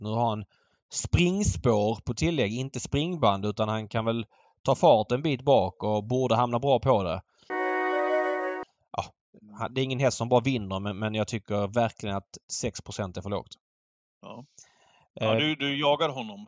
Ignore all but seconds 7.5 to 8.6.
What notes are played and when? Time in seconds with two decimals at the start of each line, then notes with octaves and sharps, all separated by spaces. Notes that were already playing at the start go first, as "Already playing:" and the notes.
Already playing: D#4 F#4 B4
7.59 C#5
7.91 D5
8.07 D#5
8.22 D5
8.39 C#5